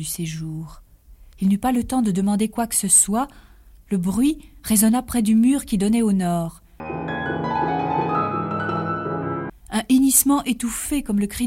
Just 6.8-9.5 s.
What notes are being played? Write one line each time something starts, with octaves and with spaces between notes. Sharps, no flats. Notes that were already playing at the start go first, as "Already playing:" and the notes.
Already playing: D#2 D#7
C#3 E3
D#2 G#6
C#3 E3 F#6
D#2 B5
A5
G#5
C#3 E3
F#5
D#2 G#5
A5
C#3 E3 G#5
D#6
G#2 E6
E3
G#2 E6
F#6
E3 E6
C#2
C#3 E3
C#2